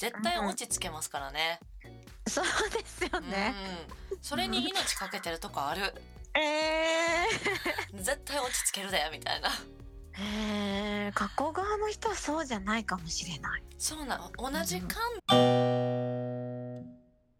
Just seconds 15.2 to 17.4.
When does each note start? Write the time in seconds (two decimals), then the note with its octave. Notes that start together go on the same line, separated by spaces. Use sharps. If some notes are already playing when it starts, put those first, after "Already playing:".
15.29 B2 G5 D6